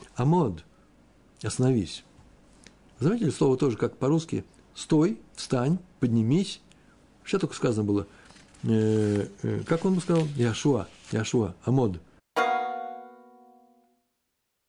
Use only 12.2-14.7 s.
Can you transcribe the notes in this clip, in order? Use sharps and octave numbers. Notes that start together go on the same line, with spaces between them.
A#3 B3 F#4 F5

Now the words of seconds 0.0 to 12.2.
амод, остановись. Знаете, слово тоже как по-русски, стой, встань, поднимись. Что только сказано было, э, э, как он бы сказал, Яшуа, Яшуа, амод,